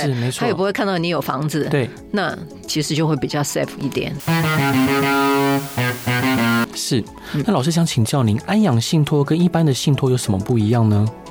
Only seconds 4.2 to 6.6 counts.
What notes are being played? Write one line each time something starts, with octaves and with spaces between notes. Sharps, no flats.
E3
D#3
C#3
C3
C#3
C#3
B2
B2
C3
A#2